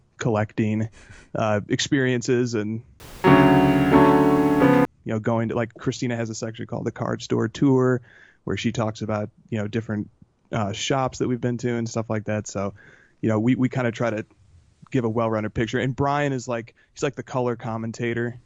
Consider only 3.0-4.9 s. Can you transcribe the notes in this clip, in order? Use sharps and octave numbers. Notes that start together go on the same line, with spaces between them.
D2 C#3 F#3
D3 F#3 A3 C#4
C#3 F3 B3